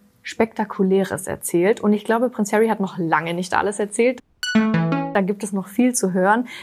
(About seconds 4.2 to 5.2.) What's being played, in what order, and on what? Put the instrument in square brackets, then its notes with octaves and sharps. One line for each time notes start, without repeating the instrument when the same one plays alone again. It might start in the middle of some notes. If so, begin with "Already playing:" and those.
[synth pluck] F#6
A3
E3
C#4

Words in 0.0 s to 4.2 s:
Spektakuläres erzählt. Und ich glaube, Prinz Harry hat noch lange nicht alles erzählt.